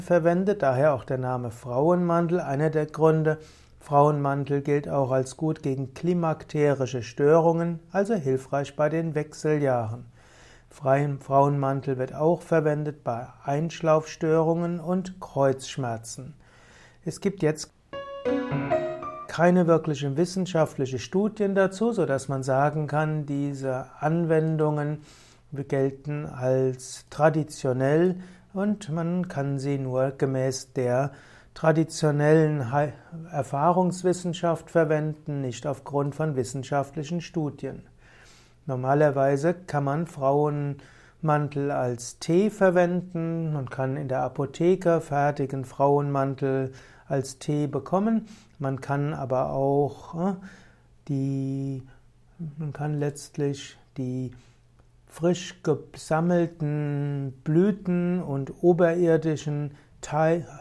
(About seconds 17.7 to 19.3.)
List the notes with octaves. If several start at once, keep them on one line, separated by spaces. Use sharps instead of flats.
C#5
B3 C#4
B1 C#3
F4 D#5
D6